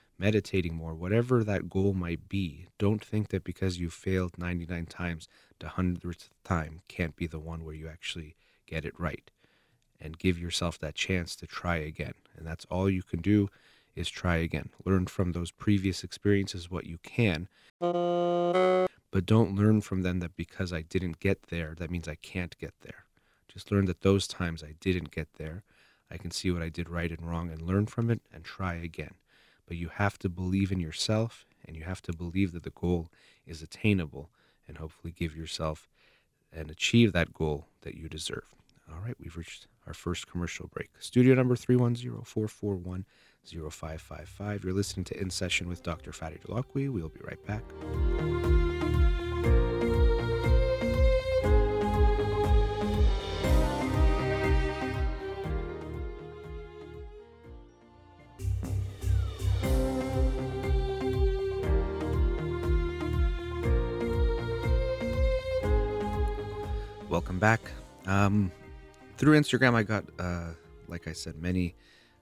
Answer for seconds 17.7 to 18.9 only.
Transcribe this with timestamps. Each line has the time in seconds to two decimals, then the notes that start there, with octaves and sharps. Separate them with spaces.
17.82 F3
17.93 F3
18.53 F#3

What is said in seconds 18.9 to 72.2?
but don't learn from them that because I didn't get there, that means I can't get there. Just learn that those times I didn't get there, I can see what I did right and wrong and learn from it and try again. But you have to believe in yourself and you have to believe that the goal is attainable and hopefully give yourself and achieve that goal that you deserve. All right, we've reached our first commercial break. Studio number 310 441 0555. You're listening to In Session with Dr. Fatty Delacqui. We'll be right back. Welcome back. Um, through Instagram, I got, uh, like I said, many